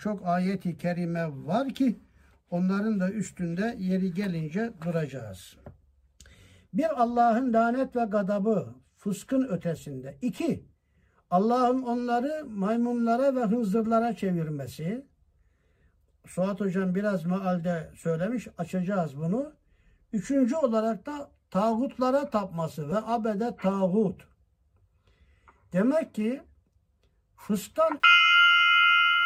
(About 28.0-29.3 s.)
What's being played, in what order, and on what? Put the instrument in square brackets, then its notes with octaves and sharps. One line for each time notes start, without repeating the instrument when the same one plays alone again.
[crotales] E6 F6 C7 D#7 F7 F#7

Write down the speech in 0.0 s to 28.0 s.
çok ayeti kerime var ki onların da üstünde yeri gelince duracağız. Bir Allah'ın lanet ve gadabı fıskın ötesinde. İki, Allah'ın onları maymunlara ve hınzırlara çevirmesi. Suat Hocam biraz mealde söylemiş. Açacağız bunu. Üçüncü olarak da tağutlara tapması ve abede tağut. Demek ki fısktan